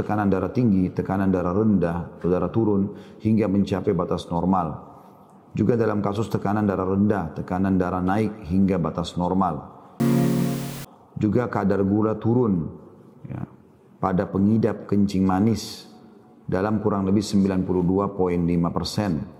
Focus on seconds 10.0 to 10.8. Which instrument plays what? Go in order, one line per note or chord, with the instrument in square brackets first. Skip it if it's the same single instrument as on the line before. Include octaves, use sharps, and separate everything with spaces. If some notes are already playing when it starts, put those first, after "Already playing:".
Already playing: [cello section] C#3 F3 A#3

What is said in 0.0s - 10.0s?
tekanan darah tinggi, tekanan darah rendah, darah turun hingga mencapai batas normal. Juga dalam kasus tekanan darah rendah, tekanan darah naik hingga batas normal.